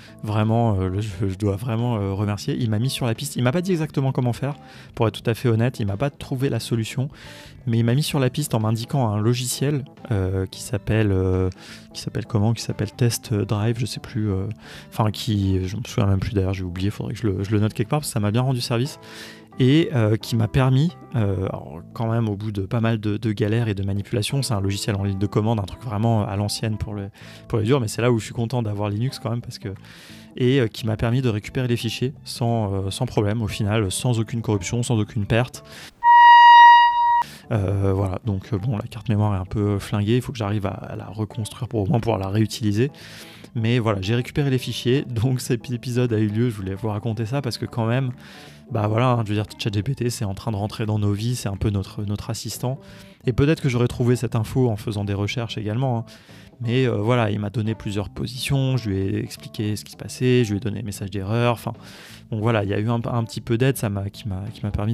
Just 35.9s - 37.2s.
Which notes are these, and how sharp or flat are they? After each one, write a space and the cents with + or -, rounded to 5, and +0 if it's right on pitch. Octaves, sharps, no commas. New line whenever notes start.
A#5 +35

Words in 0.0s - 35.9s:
vraiment, euh, je, dois vraiment euh, remercier. Il m'a mis sur la piste. Il m'a pas dit exactement comment faire, pour être tout à fait honnête. Il m'a pas trouvé la solution, mais il m'a mis sur la piste en m'indiquant un logiciel euh, qui s'appelle, qui comment? Qui s'appelle Test Drive, je sais plus. Enfin, qui, je me souviens même plus d'ailleurs. J'ai oublié. Faudrait que je le note quelque part parce que ça m'a bien rendu service et euh, qui m'a permis, euh, quand même au bout de pas mal de, galères et de manipulations, c'est un logiciel en ligne de commande, un truc vraiment à l'ancienne pour, le, pour les durs, mais c'est là où je suis content d'avoir Linux quand même parce que et euh, qui m'a permis de récupérer les fichiers sans, sans problème au final, sans aucune corruption, sans aucune perte.